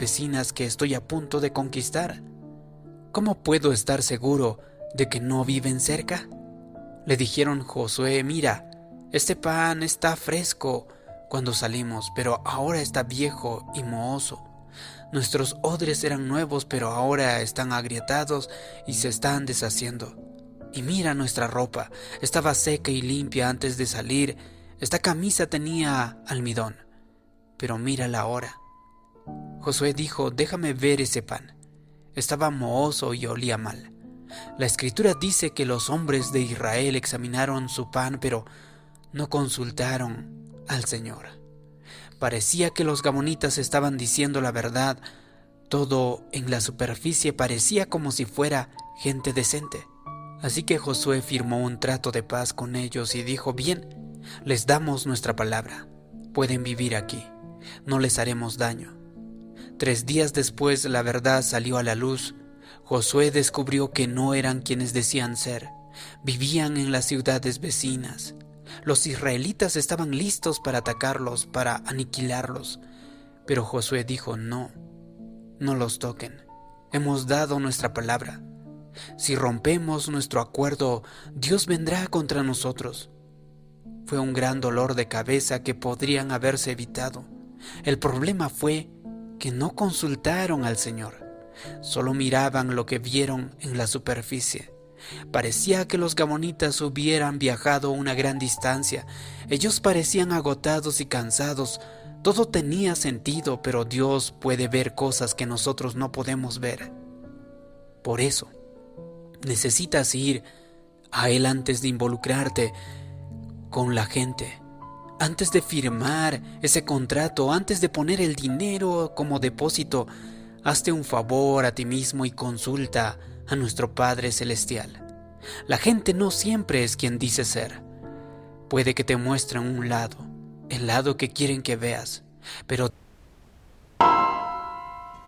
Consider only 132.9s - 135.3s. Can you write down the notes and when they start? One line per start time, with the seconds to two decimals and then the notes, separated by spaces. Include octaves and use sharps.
134.01 F5 B5 C6 E6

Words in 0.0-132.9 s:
vecinas que estoy a punto de conquistar? ¿Cómo puedo estar seguro de que no viven cerca? Le dijeron Josué, mira, este pan está fresco cuando salimos, pero ahora está viejo y mohoso. Nuestros odres eran nuevos, pero ahora están agrietados y se están deshaciendo. Y mira nuestra ropa, estaba seca y limpia antes de salir. Esta camisa tenía almidón, pero mírala ahora. Josué dijo, déjame ver ese pan. Estaba mohoso y olía mal. La escritura dice que los hombres de Israel examinaron su pan, pero no consultaron al Señor. Parecía que los gamonitas estaban diciendo la verdad. Todo en la superficie parecía como si fuera gente decente. Así que Josué firmó un trato de paz con ellos y dijo, bien, les damos nuestra palabra. Pueden vivir aquí. No les haremos daño. Tres días después la verdad salió a la luz. Josué descubrió que no eran quienes decían ser. Vivían en las ciudades vecinas. Los israelitas estaban listos para atacarlos, para aniquilarlos. Pero Josué dijo, no, no los toquen. Hemos dado nuestra palabra. Si rompemos nuestro acuerdo, Dios vendrá contra nosotros. Fue un gran dolor de cabeza que podrían haberse evitado. El problema fue que no consultaron al Señor. Solo miraban lo que vieron en la superficie. Parecía que los gamonitas hubieran viajado una gran distancia. Ellos parecían agotados y cansados. Todo tenía sentido, pero Dios puede ver cosas que nosotros no podemos ver. Por eso, necesitas ir a Él antes de involucrarte con la gente. Antes de firmar ese contrato, antes de poner el dinero como depósito, hazte un favor a ti mismo y consulta a nuestro Padre Celestial. La gente no siempre es quien dice ser. Puede que te muestren un lado, el lado que quieren que veas, pero